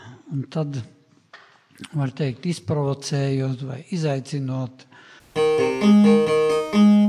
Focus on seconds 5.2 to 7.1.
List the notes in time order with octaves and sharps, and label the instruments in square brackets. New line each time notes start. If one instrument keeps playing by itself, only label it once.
[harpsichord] D#3
C3
G#3
D#3
D#3
D#4
G#3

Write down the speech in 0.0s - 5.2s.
un tad, var teikt, izprovocējot vai izaicinot